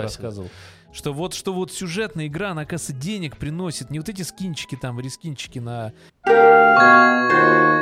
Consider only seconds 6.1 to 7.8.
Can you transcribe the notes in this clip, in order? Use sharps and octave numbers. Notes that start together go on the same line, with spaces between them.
D2 G4 A#4 F5
B2 C#6 G#6
D#2 F4 F#4 C5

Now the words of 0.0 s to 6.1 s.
рассказывал. Что вот, что вот сюжетная игра, она, оказывается, денег приносит, не вот эти скинчики там, рескинчики на